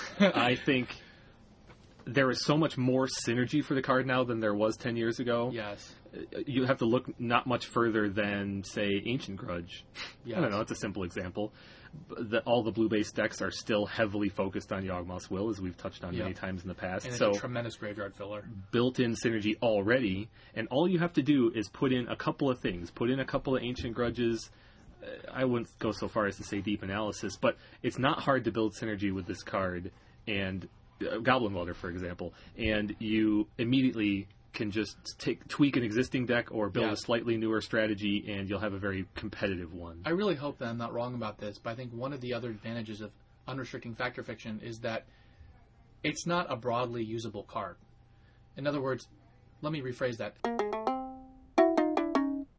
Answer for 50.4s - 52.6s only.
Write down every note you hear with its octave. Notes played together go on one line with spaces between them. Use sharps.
A#3
G#3
A3
C4
E4 F#4
D#4 F4
D4 E4
C#4 D#4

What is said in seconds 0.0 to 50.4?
I think there is so much more synergy for the card now than there was ten years ago. Yes. You have to look not much further than, say, Ancient Grudge. yes. I don't know. It's a simple example. The, all the blue-based decks are still heavily focused on Yawgmoth's Will, as we've touched on many times in the past. And it's so a tremendous graveyard filler. built-in synergy already, and all you have to do is put in a couple of things. Put in a couple of ancient grudges. I wouldn't go so far as to say deep analysis, but it's not hard to build synergy with this card and uh, Goblin Welder, for example, and you immediately can just take tweak an existing deck or build Yeah. a slightly newer strategy, and you'll have a very competitive one. I really hope that I'm not wrong about this, but I think one of the other advantages of unrestricting fact or fiction is that it's not a broadly usable card. In other words, let me rephrase that.